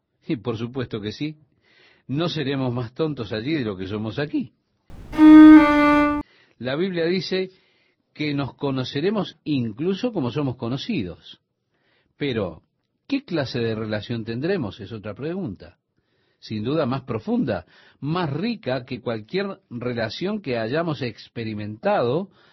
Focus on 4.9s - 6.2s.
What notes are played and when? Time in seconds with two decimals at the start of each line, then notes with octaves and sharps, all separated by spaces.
5.14 D#4
5.56 D4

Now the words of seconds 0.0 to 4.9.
Y por supuesto que sí. No seremos más tontos allí de lo que somos aquí.